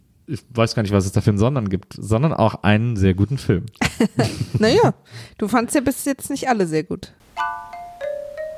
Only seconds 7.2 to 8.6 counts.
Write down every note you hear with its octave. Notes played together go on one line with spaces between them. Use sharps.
F5 A5 B5 D6 F#6
F5
C#5 D5
D#5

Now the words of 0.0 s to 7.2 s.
ich weiß gar nicht, was es da für ein Sondern gibt, sondern auch einen sehr guten Film. Naja, du fandst ja bis jetzt nicht alle sehr gut.